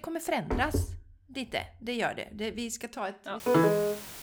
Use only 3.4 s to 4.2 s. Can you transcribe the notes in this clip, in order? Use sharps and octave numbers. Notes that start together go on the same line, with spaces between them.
B3
E3
G#3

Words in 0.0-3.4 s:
kommer förändras lite. Det gör det. det vi, ska ta ett, ja. vi